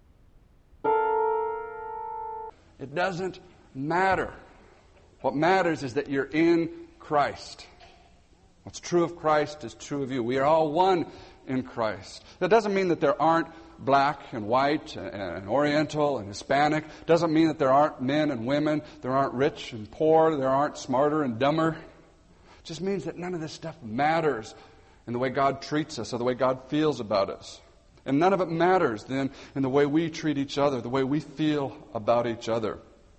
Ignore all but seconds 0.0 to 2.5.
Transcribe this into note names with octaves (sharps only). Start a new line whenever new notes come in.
A4 A#4 F5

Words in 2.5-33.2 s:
It doesn't matter. What matters is that you're in Christ. What's true of Christ is true of you. We are all one in Christ. That doesn't mean that there aren't black and white and oriental and Hispanic. Doesn't mean that there aren't men and women, there aren't rich and poor, there aren't smarter and dumber. Just means that none of this stuff matters in the way God treats us or the way God feels about us. And none of it matters then in the way we treat each other, the way we feel about each other.